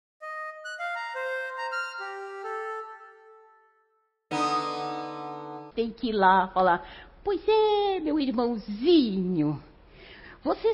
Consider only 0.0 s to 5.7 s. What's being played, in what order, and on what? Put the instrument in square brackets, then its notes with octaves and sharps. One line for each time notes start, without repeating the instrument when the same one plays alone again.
[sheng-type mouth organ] D#5
F#6
F5
A#5
C5
A#5
F6
G4
A4
[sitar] D3 B3 D#4